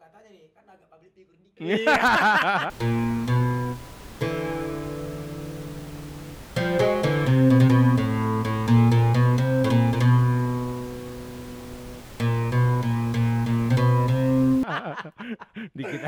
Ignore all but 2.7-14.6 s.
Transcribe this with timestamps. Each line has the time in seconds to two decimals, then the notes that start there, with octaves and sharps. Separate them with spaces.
2.80 A#2
3.28 B2
4.21 D3 E3
6.56 F3 G3
6.79 F#3 G#3
7.03 D3 E3
7.26 C3
7.50 B2
7.60 C3
7.70 B2
7.97 A2
8.45 A2
8.68 A#2
8.91 A#2
9.14 B2
9.38 C3
9.64 A2
9.70 A#2
9.93 A#2
10.00 B2
12.20 A#2
12.52 B2
12.83 A#2
13.14 A#2
13.46 A#2
13.70 C3
13.77 B2
14.08 C3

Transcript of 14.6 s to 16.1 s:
Dikit